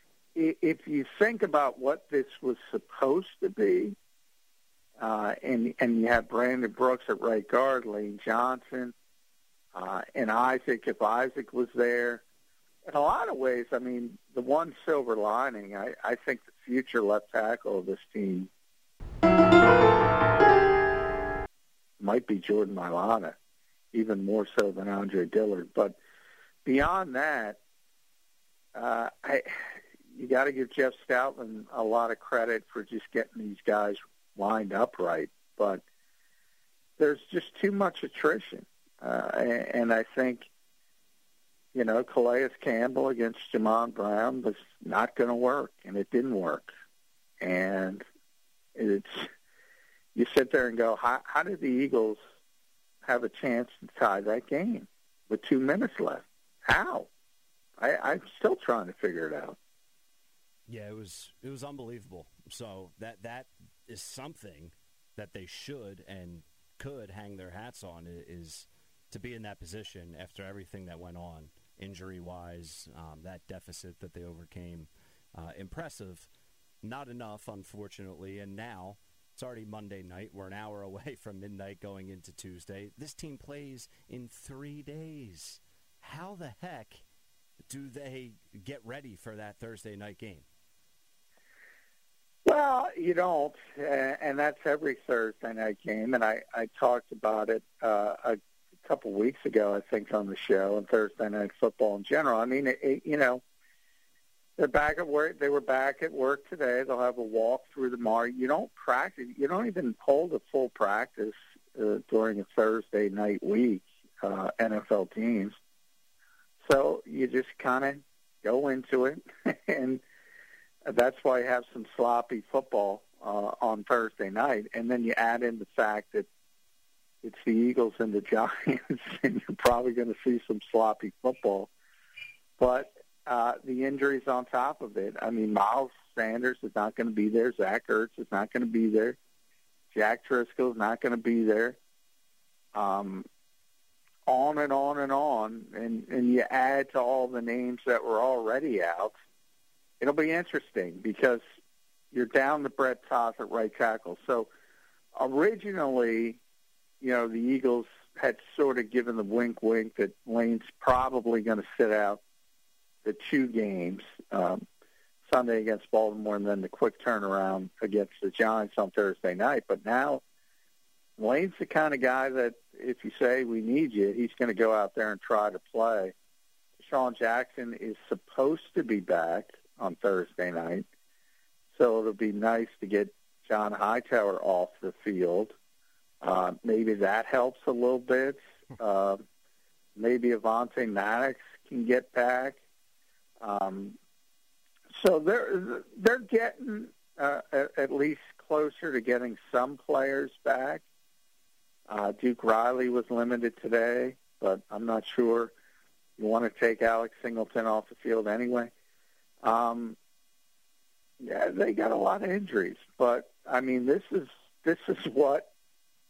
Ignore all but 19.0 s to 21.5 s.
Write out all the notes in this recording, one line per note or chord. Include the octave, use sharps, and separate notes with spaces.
F#3 E4
A#1 E4
F4
A#2 B4
A#2 A4
A#1
A#1
D3 G#4
G4